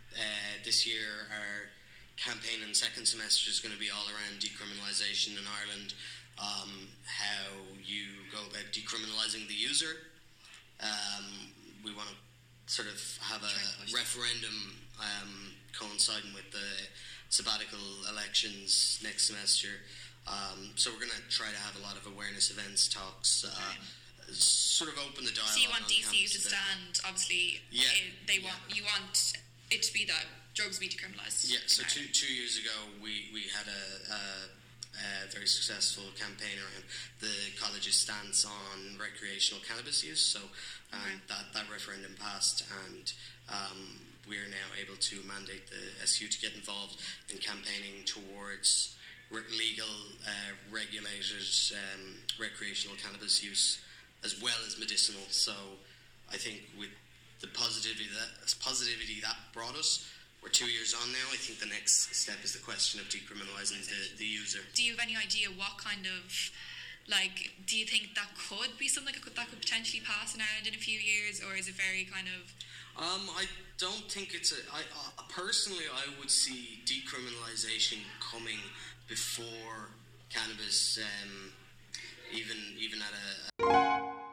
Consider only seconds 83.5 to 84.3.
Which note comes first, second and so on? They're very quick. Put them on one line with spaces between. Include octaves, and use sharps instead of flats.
A#4 C6 F5 G#5 F#5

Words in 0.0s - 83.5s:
uh, this year our campaign in second semester is going to be all around decriminalisation in Ireland, um, how you go about decriminalising the user. Um, we want to sort of have a referendum um, coinciding with the sabbatical elections next semester. Um, so we're going to try to have a lot of awareness events, talks, uh, sort of open the dialogue. so you want DCU to stand? Obviously, Yeah. it- they want you want it to be that drugs be decriminalised. Yeah, so two, two years ago, we, we had a, a, a very successful campaign around the college's stance on recreational cannabis use. So um, Okay. that, that referendum passed, and um, we are now able to mandate the SU to get involved in campaigning towards re- legal, uh, regulated um, recreational cannabis use as well as medicinal. So I think with the positivity that positivity that brought us. We're two years on now. I think the next step is the question of decriminalising the, the user. Do you have any idea what kind of like do you think that could be something that could, that could potentially pass in Ireland in a few years, or is it very kind of Um, I don't think it's a. I uh, personally, I would see decriminalisation coming before cannabis, um, even even at a,